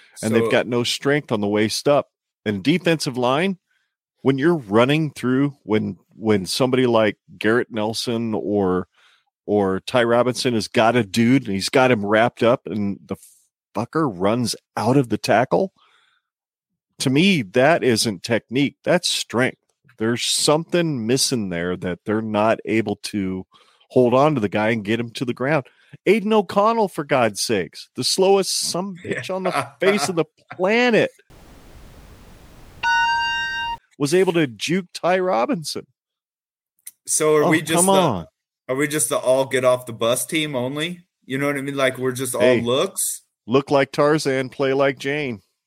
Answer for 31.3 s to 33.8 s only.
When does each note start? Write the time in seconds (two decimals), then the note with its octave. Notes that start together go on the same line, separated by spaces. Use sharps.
32.84 A#5 F#6
33.07 G6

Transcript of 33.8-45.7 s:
was able to juke Ty Robinson. So are oh, we just come the, on? Are we just the all get off the bus team only? You know what I mean? Like we're just all hey, looks. Look like Tarzan, play like Jane.